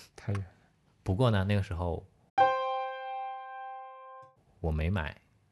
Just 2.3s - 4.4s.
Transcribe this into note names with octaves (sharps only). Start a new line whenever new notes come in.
C5 G5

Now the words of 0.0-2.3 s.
太远，不过呢，那个时候